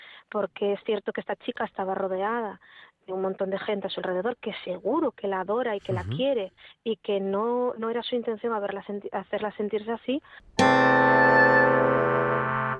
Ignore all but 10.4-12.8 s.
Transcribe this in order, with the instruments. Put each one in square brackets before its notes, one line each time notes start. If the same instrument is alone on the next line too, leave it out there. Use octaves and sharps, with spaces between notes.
[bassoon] E2 [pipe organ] C3 A3 [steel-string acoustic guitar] C4 [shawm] A5